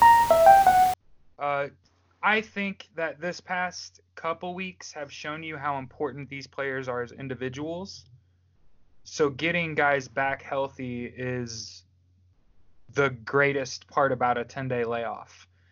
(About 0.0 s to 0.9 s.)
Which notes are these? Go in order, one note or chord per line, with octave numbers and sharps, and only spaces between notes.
A#5
E5
G5
F#5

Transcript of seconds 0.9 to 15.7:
Uh, I think that this past couple weeks have shown you how important these players are as individuals. So getting guys back healthy is the greatest part about a 10 day layoff